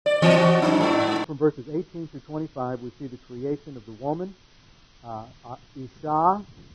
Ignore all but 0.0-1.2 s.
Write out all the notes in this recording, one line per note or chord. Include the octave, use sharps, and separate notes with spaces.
D5
E3 C4 D#5
F#4
F#2 D#4
G#2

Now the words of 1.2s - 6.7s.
from verses 18 through 25, we see the creation of the woman, uh, uh, Isha,